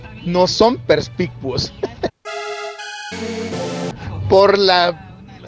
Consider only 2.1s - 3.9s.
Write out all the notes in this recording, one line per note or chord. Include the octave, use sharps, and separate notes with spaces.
G#4 E5 F5
G#5 F#6 G6
F#2 A3 A#3 C#7
B2 D3 F3 C4 A4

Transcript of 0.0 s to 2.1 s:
no son perspicuos